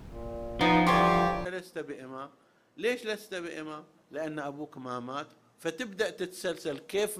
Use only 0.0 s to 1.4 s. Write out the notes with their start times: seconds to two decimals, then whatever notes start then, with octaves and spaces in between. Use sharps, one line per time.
0.10 A#2
0.61 F3 B3 D#4
0.87 D3 E3 G3 F4 G4 C#5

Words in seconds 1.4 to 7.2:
لست بإمام. ليش لست بإمام؟ لأن أبوك ما مات. فتبدأ تتسلسل كيف